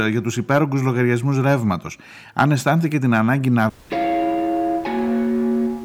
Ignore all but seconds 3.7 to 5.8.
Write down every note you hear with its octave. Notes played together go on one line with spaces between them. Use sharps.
E4 F4 G#4 C#5 F5
A#3 F#4 C#5 G#5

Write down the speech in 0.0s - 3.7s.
ε, για τους υπέρογκους λογαριασμούς ρεύματος. Αν αισθάνθηκε την ανάγκη να